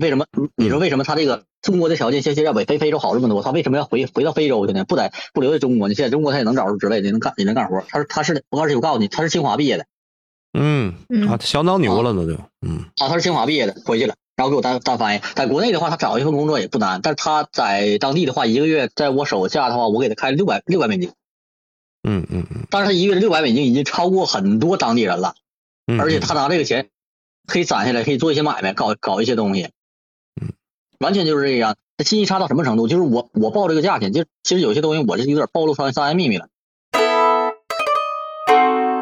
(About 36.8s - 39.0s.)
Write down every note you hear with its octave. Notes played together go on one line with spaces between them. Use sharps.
B3 E4 A4 E5
E5
D#5
D5
D#5
C4 D#4 F#4 A4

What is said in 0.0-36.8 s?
为什么？你说为什么他这个中国的条件相较比非非洲好这么多？他为什么要回回到非洲去呢？不在不留在中国呢？现在中国他也能找着之类的，也能干也能干活。他是他是而且我告诉你，他是清华毕业的。嗯啊，相当牛了，那就嗯啊，他是清华毕业的，回去了，然后给我当当翻译。在国内的话，他找一份工作也不难，但是他在当地的话，一个月在我手下的话，我给他开了六百六百美金。嗯嗯嗯，但是他一个月六百美金已经超过很多当地人了，嗯而且他拿这个钱可以攒下来，可以做一些买卖，搞搞一些东西。嗯，完全就是这样。那信息差到什么程度？就是我我报这个价钱，就其实有些东西我是有点暴露商商业秘密了。